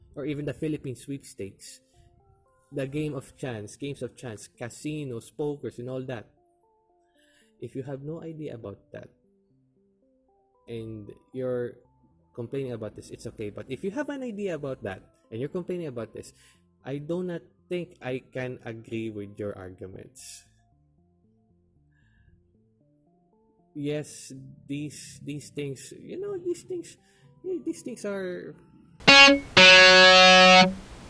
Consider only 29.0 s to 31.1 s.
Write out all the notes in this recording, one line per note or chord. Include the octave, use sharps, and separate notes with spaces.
C#4
F#3